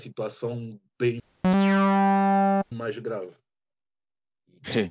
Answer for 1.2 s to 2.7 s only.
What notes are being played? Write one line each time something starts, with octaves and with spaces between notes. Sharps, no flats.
F#3
G3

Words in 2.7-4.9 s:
mais grave.